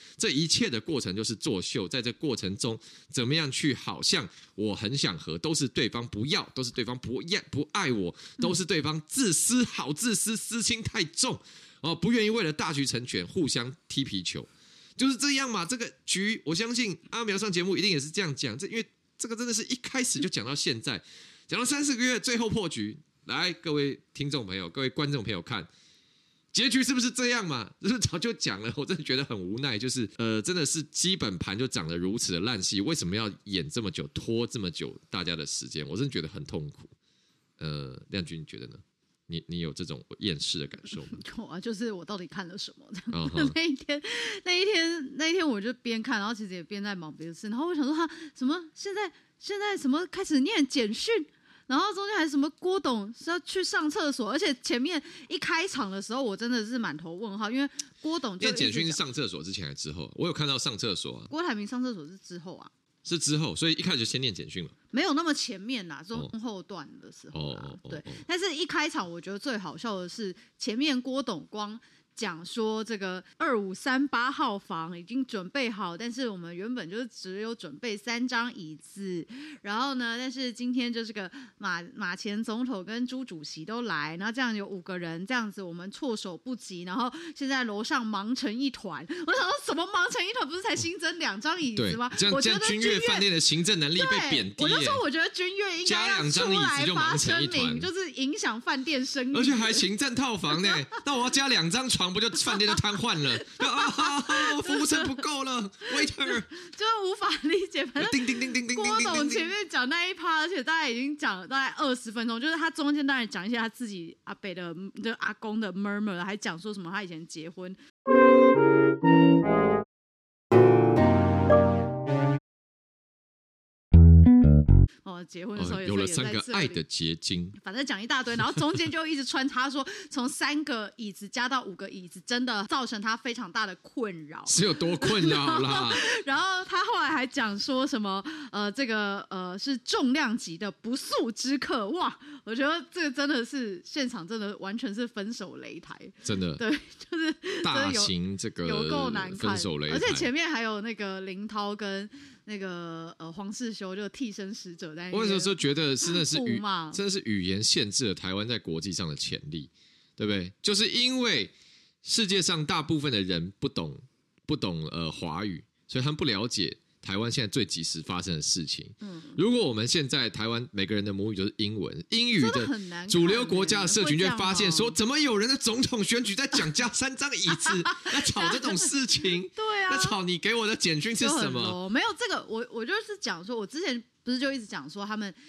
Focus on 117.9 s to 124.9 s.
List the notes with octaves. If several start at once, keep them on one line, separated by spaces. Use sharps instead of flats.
B3 C#4 G4 A4 C5
C#3 E4 G4 G#4 A#4
E3 C#4 A#4 A#5
A1 G#3
A#2 D3 E3 F#4
F#2 C3 A#3 D#4
D5 D6
C#3 D4
E2
B3
D2
F#1